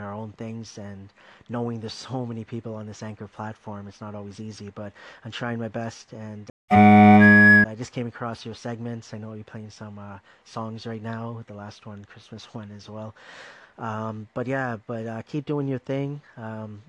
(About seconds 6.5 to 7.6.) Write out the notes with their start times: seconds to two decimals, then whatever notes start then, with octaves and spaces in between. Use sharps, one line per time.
6.71 G#2 F#5
7.20 G#6